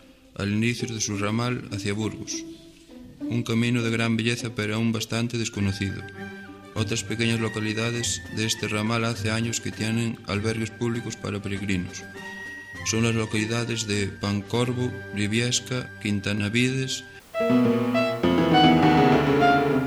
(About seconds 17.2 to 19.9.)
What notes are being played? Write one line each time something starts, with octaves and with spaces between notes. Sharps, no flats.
E5
A#3
B2 B3
A#2 A#3
E5
F2 F3
E3
D#3 F#5
E2 E3
D#2 D#3 F#5
C#3
D2 D3
C#3
C#3 F5
C3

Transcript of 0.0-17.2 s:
al inicio de su ramal hacia Burgos, un camino de gran belleza pero aún bastante desconocido. Otras pequeñas localidades de este ramal hace años que tienen albergues públicos para peregrinos. Son las localidades de Pancorvo, Briviesca, Quintanavides